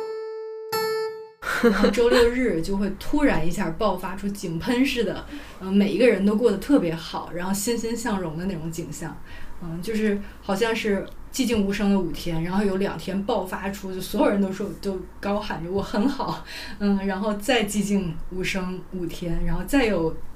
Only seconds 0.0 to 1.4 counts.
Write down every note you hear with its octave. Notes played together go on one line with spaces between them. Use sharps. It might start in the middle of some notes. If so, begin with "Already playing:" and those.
Already playing: A4
A4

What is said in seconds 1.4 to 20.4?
然后周六日就会突然一下爆发出井喷似的，嗯、每一个人都过得特别好，然后欣欣向荣的那种景象。嗯，就是好像是寂静无声的五天，然后有两天爆发出，就所有人都说都高喊着我很好，嗯，然后再寂静无声五天，然后再有